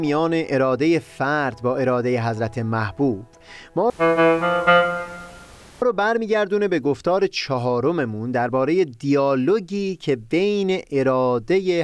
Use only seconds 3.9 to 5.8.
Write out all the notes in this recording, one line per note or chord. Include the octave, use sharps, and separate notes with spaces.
E3
E3
F3
F3